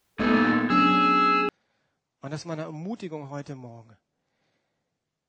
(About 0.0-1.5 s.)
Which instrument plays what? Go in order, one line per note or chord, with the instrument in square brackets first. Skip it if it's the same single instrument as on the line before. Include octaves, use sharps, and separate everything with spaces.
[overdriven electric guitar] A#2 D#4 [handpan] A3 B3 D#5 [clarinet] A4
[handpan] F#3 C#4 D4 [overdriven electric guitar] G#4 [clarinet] E6